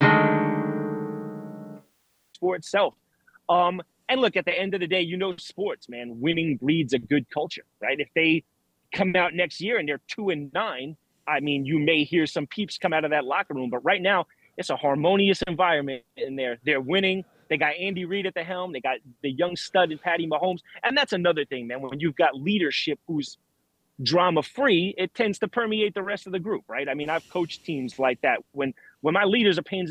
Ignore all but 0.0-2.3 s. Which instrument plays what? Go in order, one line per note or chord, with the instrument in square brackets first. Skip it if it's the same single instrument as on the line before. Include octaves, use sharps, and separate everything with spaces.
[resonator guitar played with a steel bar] D3 D#3 F#3 G#3 A3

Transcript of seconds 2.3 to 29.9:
for itself um, and look at the end of the day you know sports man winning breeds a good culture right if they come out next year and they're two and nine I mean, you may hear some peeps come out of that locker room, but right now it's a harmonious environment in there. They're winning. They got Andy Reid at the helm. They got the young stud in Patty Mahomes. And that's another thing, man. When you've got leadership who's drama free, it tends to permeate the rest of the group, right? I mean, I've coached teams like that. When when my leaders are pains